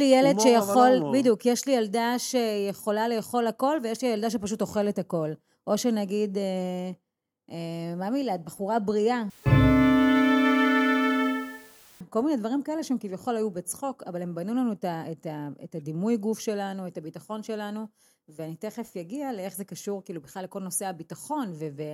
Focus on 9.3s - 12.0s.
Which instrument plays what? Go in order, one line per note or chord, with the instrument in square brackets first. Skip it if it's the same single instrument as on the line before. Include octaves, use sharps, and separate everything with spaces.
[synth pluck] C2 A2 C#3 [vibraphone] C4 C5 D#5 [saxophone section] D4 [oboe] A4